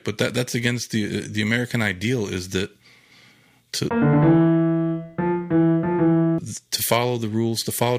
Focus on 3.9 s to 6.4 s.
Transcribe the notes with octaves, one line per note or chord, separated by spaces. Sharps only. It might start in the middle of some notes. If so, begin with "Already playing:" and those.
A#3
D3
D3
E3
F3
E3
F3
E3